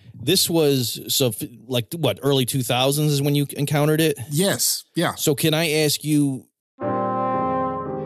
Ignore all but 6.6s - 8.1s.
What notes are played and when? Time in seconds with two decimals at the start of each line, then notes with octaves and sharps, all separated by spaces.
6.81 A#2 G3 C4 D4
7.33 F2 D#3 G#3
7.85 D#3 G#3 C4 G4